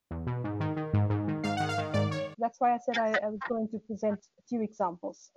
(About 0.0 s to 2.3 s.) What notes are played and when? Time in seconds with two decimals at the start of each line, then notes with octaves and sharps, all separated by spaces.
0.11 E2
0.27 B2
0.44 G#2
0.60 D#3
0.76 D#3
0.93 G#2
1.10 G#2
1.28 D#3
1.43 G#2 F5
1.57 D#3 F#5
1.69 F5
1.78 D#3
1.93 G#2 D5
2.11 C#5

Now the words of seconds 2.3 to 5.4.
That's why I said I, I was going to present a few examples.